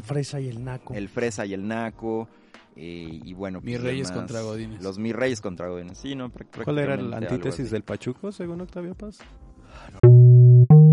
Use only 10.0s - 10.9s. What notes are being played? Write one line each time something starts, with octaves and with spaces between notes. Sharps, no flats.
B2
D#3